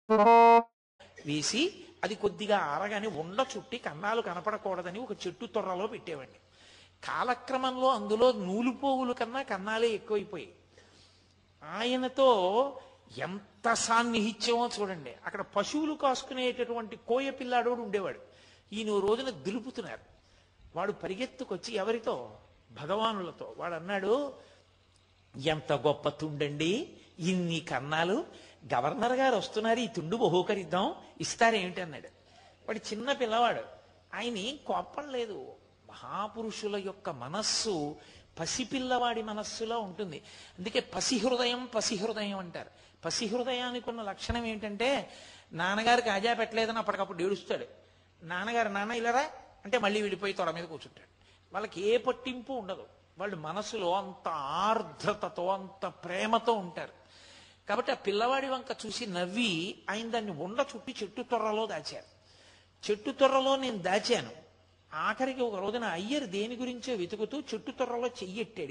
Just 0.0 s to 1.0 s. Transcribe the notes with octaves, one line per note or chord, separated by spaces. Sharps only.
A3
G#3
A#3